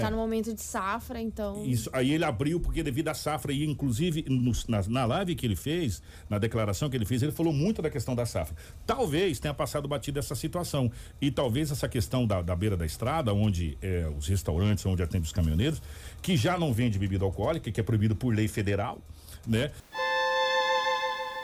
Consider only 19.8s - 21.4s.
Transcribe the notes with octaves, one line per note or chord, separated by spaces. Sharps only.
C5 A5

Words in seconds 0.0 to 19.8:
está no momento de safra, então. Isso, aí ele abriu porque devido à safra e inclusive nos- na, na live que ele fez, na declaração que ele fez, ele falou muito da questão da safra. Talvez tenha passado batido essa situação e talvez essa questão da, da beira da estrada, onde é, os restaurantes, onde atende os caminhoneiros, que já não vende bebida alcoólica, que é proibido por lei federal, né?